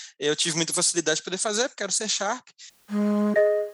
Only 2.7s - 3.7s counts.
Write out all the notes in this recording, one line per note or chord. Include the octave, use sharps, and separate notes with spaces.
G#3
G#4 D#5 A#6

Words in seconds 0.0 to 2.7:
Eu tive muita facilidade de poder fazer, porque era o C Sharp,